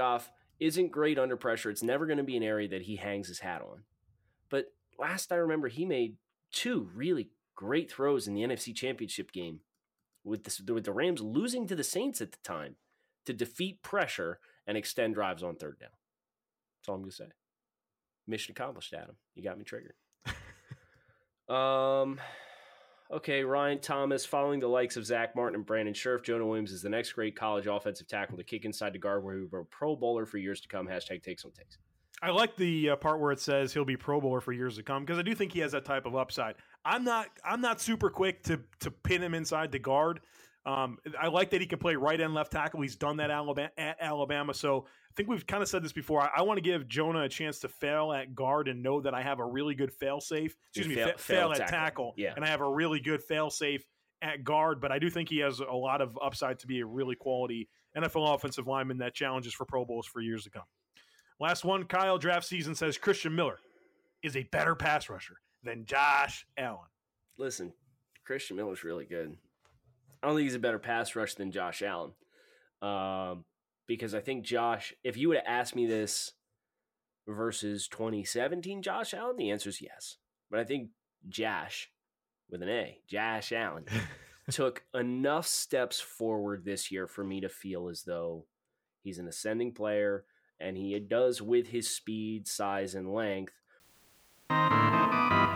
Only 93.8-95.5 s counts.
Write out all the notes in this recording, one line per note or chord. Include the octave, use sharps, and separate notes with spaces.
D#3 C4 A#5
A2 D3 A#3 E4 C6
E3 A3 C4 D#4
B3 D6 D#6
G2 E3 B3 F4 D#5 B5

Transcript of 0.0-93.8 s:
Goff isn't great under pressure. It's never going to be an area that he hangs his hat on. But last I remember, he made two really great throws in the NFC Championship game with the, with the Rams losing to the Saints at the time to defeat pressure and extend drives on third down. That's all I'm going to say. Mission accomplished, Adam. You got me triggered. um, okay, Ryan Thomas, following the likes of Zack Martin and Brandon Scherff, Jonah Williams is the next great college offensive tackle to kick inside the guard where he will be a pro bowler for years to come. Hashtag takes on takes. I like the uh, part where it says he'll be Pro Bowler for years to come because I do think he has that type of upside. I'm not I'm not super quick to to pin him inside the guard. Um, I like that he can play right and left tackle. He's done that Alabama, at Alabama. So I think we've kind of said this before. I, I want to give Jonah a chance to fail at guard and know that I have a really good fail safe. Excuse me, Fail- fa- fail, fail at tackle. tackle. Yeah. and I have a really good fail safe at guard. But I do think he has a lot of upside to be a really quality NFL offensive lineman that challenges for Pro Bowls for years to come. Last one, Kyle draft season says Christian Miller is a better pass rusher than Josh Allen. Listen, Christian Miller's really good. I don't think he's a better pass rush than Josh Allen. Um, because I think Josh, if you would have asked me this versus 2017 Josh Allen, the answer is yes. But I think Josh, with an A, Josh Allen, took enough steps forward this year for me to feel as though he's an ascending player and he does, with his speed, size, and length,